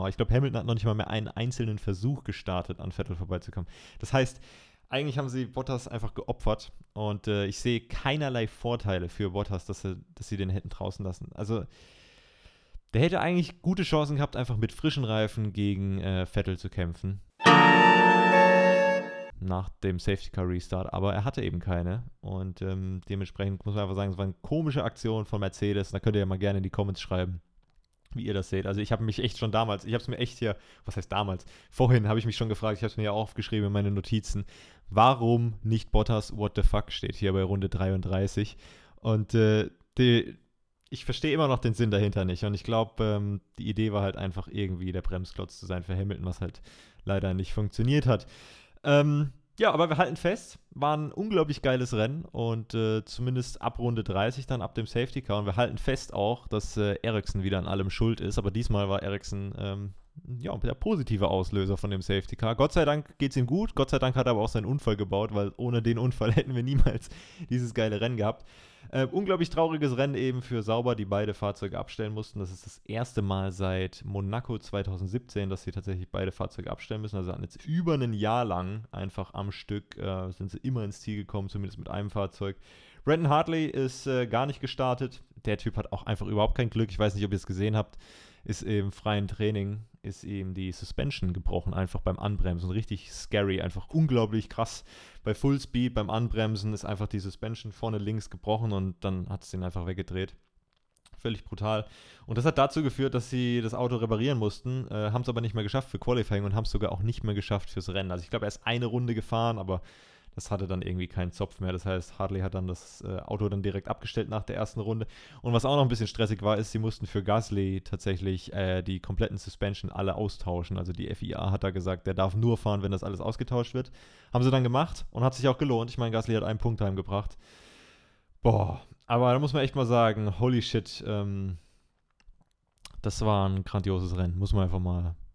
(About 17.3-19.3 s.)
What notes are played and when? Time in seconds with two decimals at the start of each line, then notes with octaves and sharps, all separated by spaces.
17.46 D3 F3 F#3 A#3 A#4 A5 A#5
18.32 C#5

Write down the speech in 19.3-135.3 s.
nach dem Safety Car Restart, aber er hatte eben keine und ähm, dementsprechend muss man einfach sagen, es war eine komische Aktion von Mercedes. Da könnt ihr ja mal gerne in die Comments schreiben, wie ihr das seht. Also ich habe mich echt schon damals, ich habe es mir echt hier, was heißt damals? Vorhin habe ich mich schon gefragt, ich habe es mir ja auch aufgeschrieben in meine Notizen, warum nicht Bottas What the fuck steht hier bei Runde 33. Und äh, die, ich verstehe immer noch den Sinn dahinter nicht. Und ich glaube, ähm, die Idee war halt einfach irgendwie der Bremsklotz zu sein für Hamilton, was halt leider nicht funktioniert hat. Ähm, ja, aber wir halten fest, war ein unglaublich geiles Rennen und äh, zumindest ab Runde 30 dann ab dem Safety Car. Und wir halten fest auch, dass äh, Ericsson wieder an allem schuld ist. Aber diesmal war Ericsson ähm, ja, der positive Auslöser von dem Safety Car. Gott sei Dank geht es ihm gut. Gott sei Dank hat er aber auch seinen Unfall gebaut, weil ohne den Unfall hätten wir niemals dieses geile Rennen gehabt. Äh, unglaublich trauriges Rennen eben für Sauber, die beide Fahrzeuge abstellen mussten. Das ist das erste Mal seit Monaco 2017, dass sie tatsächlich beide Fahrzeuge abstellen müssen. Also jetzt über ein Jahr lang einfach am Stück äh, sind sie immer ins Ziel gekommen, zumindest mit einem Fahrzeug. Brandon Hartley ist äh, gar nicht gestartet. Der Typ hat auch einfach überhaupt kein Glück. Ich weiß nicht, ob ihr es gesehen habt. Ist im freien Training ist ihm die Suspension gebrochen, einfach beim Anbremsen. Richtig scary, einfach unglaublich krass. Bei Fullspeed, beim Anbremsen ist einfach die Suspension vorne links gebrochen und dann hat es ihn einfach weggedreht. Völlig brutal. Und das hat dazu geführt, dass sie das Auto reparieren mussten, äh, haben es aber nicht mehr geschafft für Qualifying und haben es sogar auch nicht mehr geschafft fürs Rennen. Also ich glaube, er ist eine Runde gefahren, aber das hatte dann irgendwie keinen Zopf mehr. Das heißt, Hartley hat dann das äh, Auto dann direkt abgestellt nach der ersten Runde. Und was auch noch ein bisschen stressig war, ist, sie mussten für Gasly tatsächlich äh, die kompletten Suspension alle austauschen. Also die FIA hat da gesagt, der darf nur fahren, wenn das alles ausgetauscht wird. Haben sie dann gemacht und hat sich auch gelohnt. Ich meine, Gasly hat einen Punkt heimgebracht. Boah, aber da muss man echt mal sagen, holy shit, ähm, das war ein grandioses Rennen, muss man einfach mal